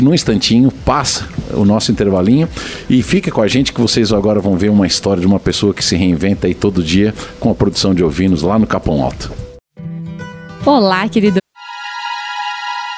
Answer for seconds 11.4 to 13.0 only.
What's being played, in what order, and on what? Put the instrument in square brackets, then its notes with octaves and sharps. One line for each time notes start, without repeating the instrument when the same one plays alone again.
[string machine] G#5 A#5 B5 F6